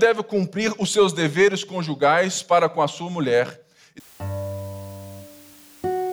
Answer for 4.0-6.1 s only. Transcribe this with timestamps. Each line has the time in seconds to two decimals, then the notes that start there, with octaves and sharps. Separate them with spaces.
4.20 G2
5.84 F#4